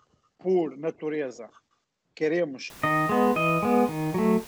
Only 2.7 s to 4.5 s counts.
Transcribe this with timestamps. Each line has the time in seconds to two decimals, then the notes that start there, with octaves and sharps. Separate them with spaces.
2.83 D#3 D#5
3.09 G#3 B3
3.36 E3 D#5
3.63 G#3 B3
3.88 D#3
4.14 F#3 A3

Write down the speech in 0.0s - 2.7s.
por natureza, queremos